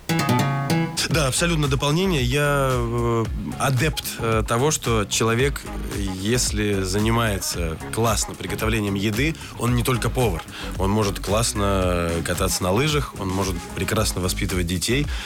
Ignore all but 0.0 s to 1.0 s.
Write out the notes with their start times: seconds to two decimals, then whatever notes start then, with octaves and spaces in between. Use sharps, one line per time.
0.09 E3
0.19 C#3
0.29 B2
0.39 C#3
0.70 E3